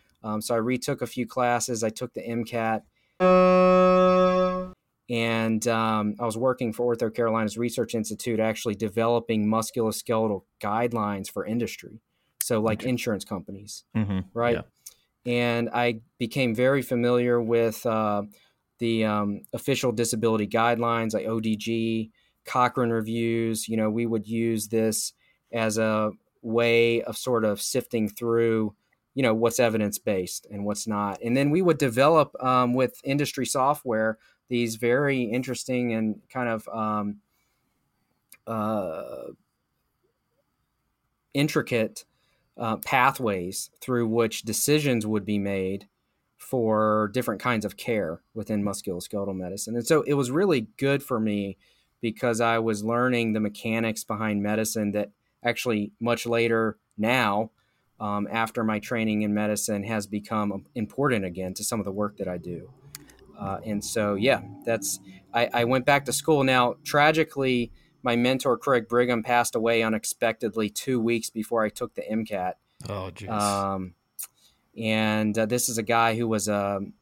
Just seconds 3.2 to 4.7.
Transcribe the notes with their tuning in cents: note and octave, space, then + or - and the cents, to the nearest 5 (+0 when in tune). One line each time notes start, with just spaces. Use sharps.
F#3 -15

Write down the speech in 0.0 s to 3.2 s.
um, so I retook a few classes. I took the MCAT,